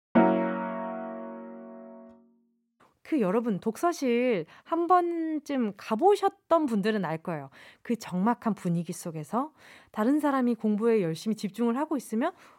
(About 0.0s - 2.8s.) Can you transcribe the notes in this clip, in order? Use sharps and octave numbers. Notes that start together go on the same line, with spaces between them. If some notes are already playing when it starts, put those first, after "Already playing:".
F#3 A#3 C#4 E4 F#4